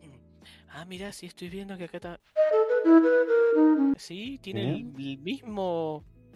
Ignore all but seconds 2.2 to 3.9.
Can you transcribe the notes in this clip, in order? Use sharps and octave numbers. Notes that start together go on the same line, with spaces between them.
D#5
A4
B4
E4
B4
A#4
D#4
C#4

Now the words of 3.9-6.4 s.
Sí, tiene el, el mismo.